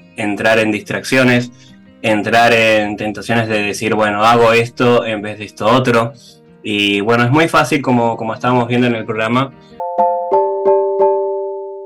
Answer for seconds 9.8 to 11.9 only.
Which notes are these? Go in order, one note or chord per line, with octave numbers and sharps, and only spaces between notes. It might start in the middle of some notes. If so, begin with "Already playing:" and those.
Already playing: C5 F5 A5
C5 F5 A5
G4 D5 A5
G4 D5 A5
G4 D5 A5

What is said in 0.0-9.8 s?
entrar en distracciones, entrar en tentaciones de decir, bueno, hago esto en vez de esto otro. Y bueno, es muy fácil, como, como estábamos viendo en el programa,